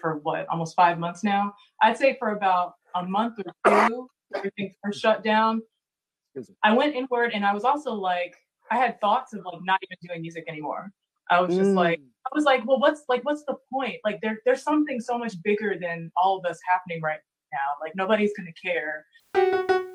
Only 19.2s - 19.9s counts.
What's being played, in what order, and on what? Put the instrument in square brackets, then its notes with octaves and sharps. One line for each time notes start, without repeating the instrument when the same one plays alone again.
[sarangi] F#4 [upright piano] G4
[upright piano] F#4
F#4